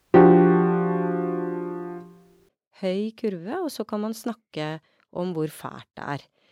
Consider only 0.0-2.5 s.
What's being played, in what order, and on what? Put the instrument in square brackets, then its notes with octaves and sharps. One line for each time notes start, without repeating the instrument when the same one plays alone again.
[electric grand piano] F3 D4 F#4 [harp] G4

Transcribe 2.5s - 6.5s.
høy kurve, og så kan man snakke om hvor fælt det er.